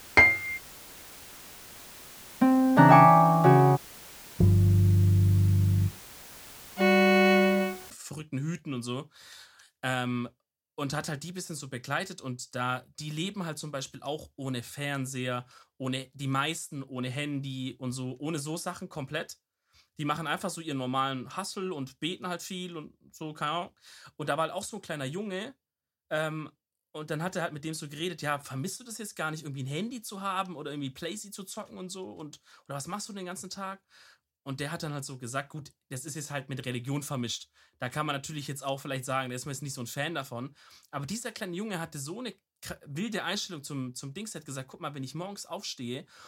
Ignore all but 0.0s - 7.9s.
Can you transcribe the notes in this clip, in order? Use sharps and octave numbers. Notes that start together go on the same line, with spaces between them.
C7
C4
C#3 E3 D4 A#5 F#6
E5 G5 G#5 C#6 D6
C#3 F#4
G1 G2 F3
G3 F#4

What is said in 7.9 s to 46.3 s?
verrückten Hüten und so. Ähm, und hat halt die bisschen so begleitet und da, die leben halt zum Beispiel auch ohne Fernseher, ohne, die meisten ohne Handy und so, ohne so Sachen komplett. Die machen einfach so ihren normalen Hustle und beten halt viel und so, keine Ahnung. Und da war halt auch so ein kleiner Junge, ähm, und dann hat er halt mit dem so geredet, ja, vermisst du das jetzt gar nicht, irgendwie ein Handy zu haben oder irgendwie Playsee zu zocken und so? Und, oder was machst du den ganzen Tag? Und der hat dann halt so gesagt, gut, das ist jetzt halt mit Religion vermischt. Da kann man natürlich jetzt auch vielleicht sagen, der ist mir jetzt nicht so ein Fan davon. Aber dieser kleine Junge hatte so eine wilde Einstellung zum, zum Dings, hat gesagt, guck mal, wenn ich morgens aufstehe